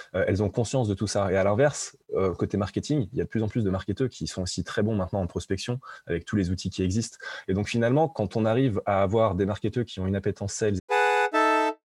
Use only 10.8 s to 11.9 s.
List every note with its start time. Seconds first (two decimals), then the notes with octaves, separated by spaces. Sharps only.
10.90 G#4 B4 F#5 A5
11.33 D#4 A4 E5 A5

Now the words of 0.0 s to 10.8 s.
euh, elles ont conscience de tout ça. Et à l'inverse, euh, côté marketing, il y a de plus en plus de marketeurs qui sont aussi très bons maintenant en prospection avec tous les outils qui existent. Et donc finalement, quand on arrive à avoir des marketeurs qui ont une appétence sales